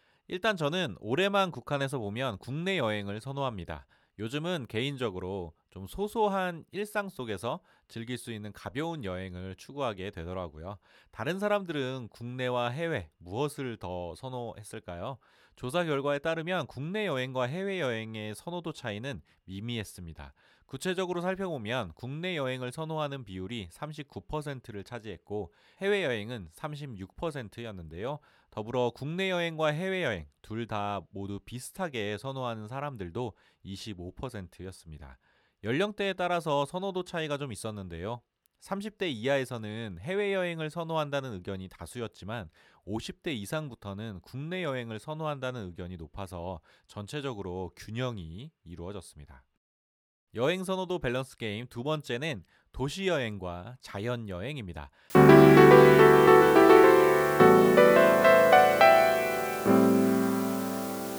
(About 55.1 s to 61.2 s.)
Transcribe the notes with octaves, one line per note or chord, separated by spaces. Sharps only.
D2 D3 G3 C4 F#4
E4 G4
F#4 A4
G4 B4
F#4 A4
F#4 A4
F#4
E4 G4
F#4 A4
A4 C5
A1 A2 E3 G3 B3 F#4 A4
B4 D5
C5 E5
C5 E5
D5 F#5
E5 G5
A2 G3 C4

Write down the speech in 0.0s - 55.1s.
일단 저는 올해만 국한해서 보면 국내 여행을 선호합니다. 요즘은 개인적으로 좀 소소한 일상 속에서 즐길 수 있는 가벼운 여행을 추구하게 되더라고요. 다른 사람들은 국내와 해외 무엇을 더 선호했을까요? 조사 결과에 따르면 국내 여행과 해외 여행의 선호도 차이는 미미했습니다. 구체적으로 살펴보면 국내 여행을 선호하는 비율이 39%를 차지했고 해외 여행은 36%였는데요. 더불어 국내 여행과 해외 여행 둘 다 모두 비슷하게 선호하는 사람들도 25%였습니다. 연령대에 따라서 선호도 차이가 좀 있었는데요. 30대 이하에서는 해외여행을 선호한다는 의견이 다수였지만 50대 이상부터는 국내 여행을 선호한다는 의견이 높아서 전체적으로 균형이 이루어졌습니다. 여행 선호도 밸런스 게임 두 번째는 도시 여행과 자연 여행입니다.